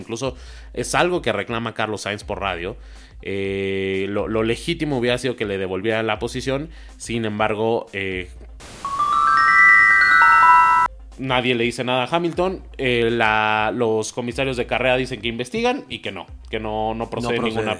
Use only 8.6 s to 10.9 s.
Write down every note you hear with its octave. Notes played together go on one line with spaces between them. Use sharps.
C#6
D6
E6
G6
A#6
B6
B6
A#6
A#6
G6
F#6
E6
A#5
A#5
B5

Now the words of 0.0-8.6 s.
Incluso es algo que reclama Carlos Sainz por radio. Eh, lo, legítimo hubiera sido que le devolviera la posición. Sin embargo, eh,